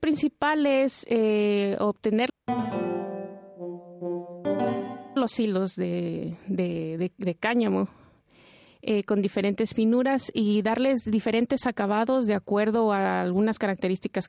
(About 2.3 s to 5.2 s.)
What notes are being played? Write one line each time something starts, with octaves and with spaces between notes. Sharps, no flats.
B3
A3
F3 G3
F3
F3
G3 D4
B3
C4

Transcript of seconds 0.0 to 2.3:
principal es eh, obtener